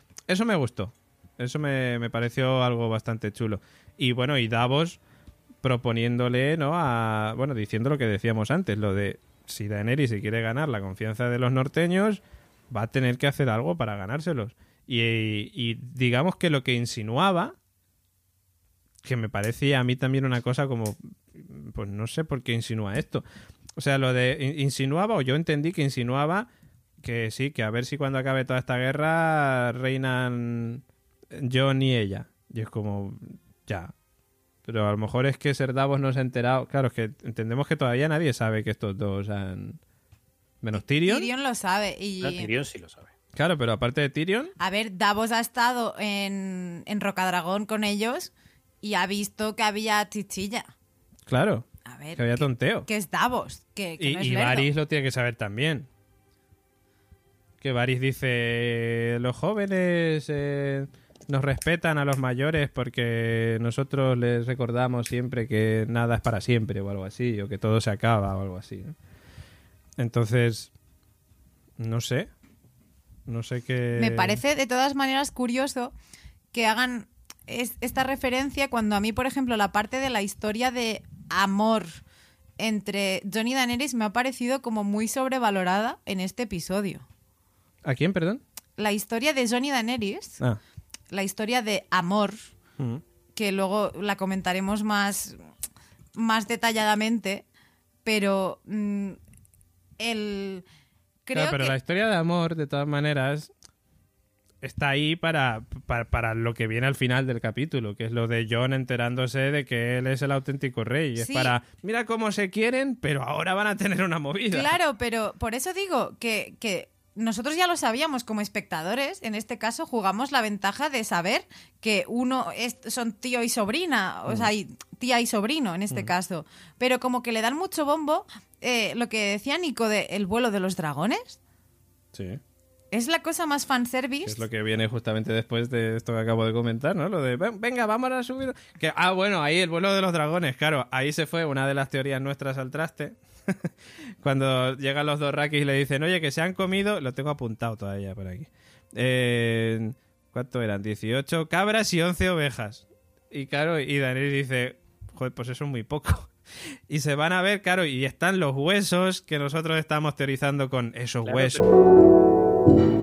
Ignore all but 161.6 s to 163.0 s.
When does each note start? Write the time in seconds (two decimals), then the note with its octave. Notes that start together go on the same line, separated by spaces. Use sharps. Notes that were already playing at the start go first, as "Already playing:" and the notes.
Already playing: A1 A2 F#3 A4 B4
161.72 F#4
161.86 F#4
161.96 E4
162.65 A1 A2 E3